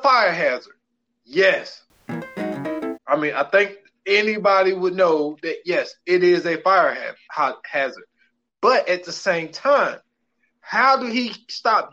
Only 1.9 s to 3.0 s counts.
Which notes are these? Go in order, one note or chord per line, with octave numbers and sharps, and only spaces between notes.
A#2 E3 A#3
C5
F#3 G#3 B3 D#4 F#4
F#2 A2 C#3
D#4 E4 A#4 C#5 D#5
C4 E4 A4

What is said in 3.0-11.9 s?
I mean, I think anybody would know that yes, it is a fire ha- ha- hazard. But at the same time, how do he stop